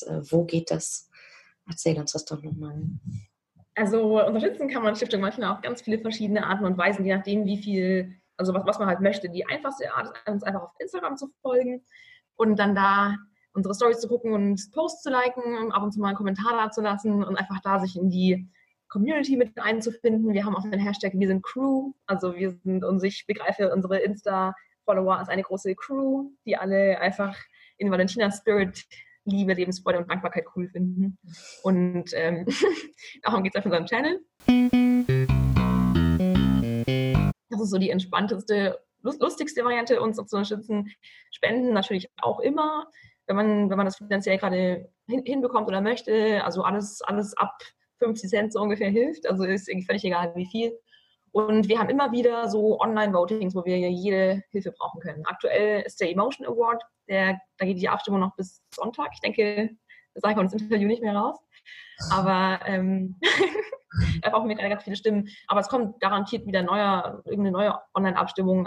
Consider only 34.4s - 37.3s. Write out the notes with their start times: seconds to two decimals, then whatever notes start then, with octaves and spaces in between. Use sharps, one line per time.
34.48 B3
34.73 B3
35.09 C3
35.29 C2
35.56 B1
35.95 E2
36.20 F#3
36.35 C2
36.62 A#2
36.88 C3
37.14 G1